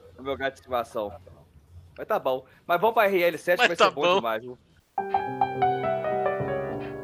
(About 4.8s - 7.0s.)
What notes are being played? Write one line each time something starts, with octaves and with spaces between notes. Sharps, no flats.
G3 G5
G5
G#5
C3
G5
C3
F#5
G3 E5
D#5
G3
D5
C#2
C#5
A#1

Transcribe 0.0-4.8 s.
É meu gato de estimação. Mas tá bom. Mas vamos pra RL7 Mas vai tá ser bom, bom demais, viu?